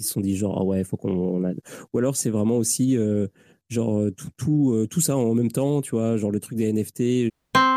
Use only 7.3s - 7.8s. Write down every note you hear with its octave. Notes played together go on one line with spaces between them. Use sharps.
C4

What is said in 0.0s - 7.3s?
Ils se sont dit genre ah ouais faut qu'on ou alors c'est vraiment aussi genre tout tout tout ça en même temps tu vois genre le truc des NFT